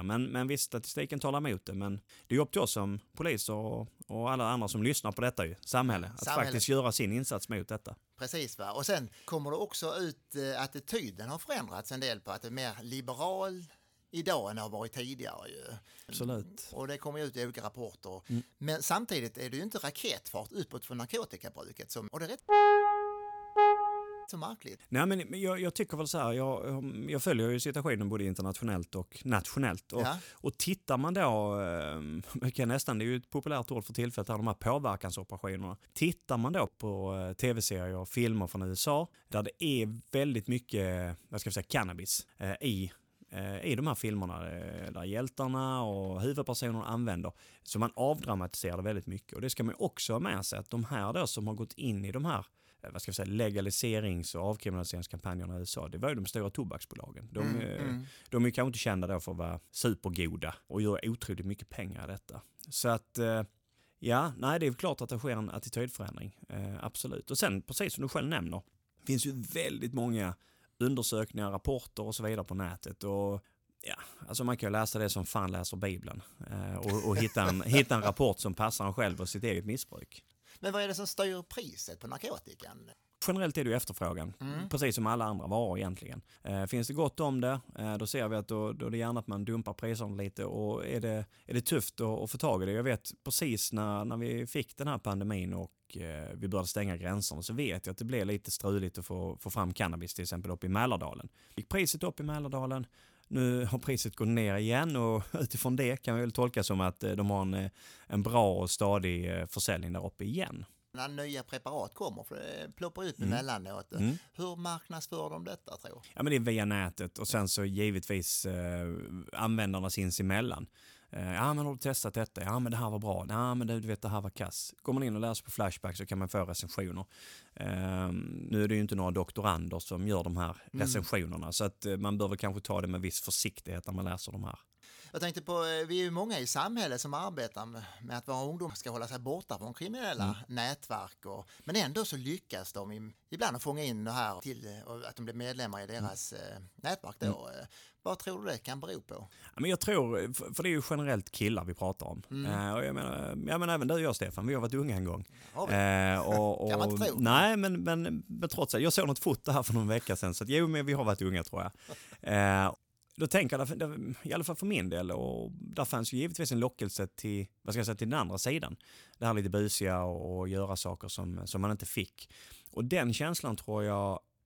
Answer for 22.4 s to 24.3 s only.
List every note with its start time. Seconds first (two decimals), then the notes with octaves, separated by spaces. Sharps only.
22.51 G#4
23.57 G#4